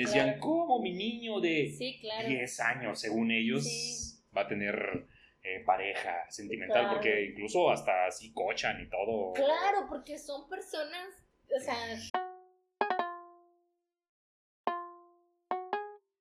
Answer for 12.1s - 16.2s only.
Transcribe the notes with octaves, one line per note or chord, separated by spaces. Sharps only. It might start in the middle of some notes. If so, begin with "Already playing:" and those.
F#4
G#4
F#4
F4
F4
F#4
G#4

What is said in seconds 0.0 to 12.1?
decían, claro. ¿cómo mi niño de Sí, claro. 10 años, según ellos, va a tener eh, pareja sentimental? Claro. Porque incluso hasta así cochan y todo. Claro, porque son personas, o sea,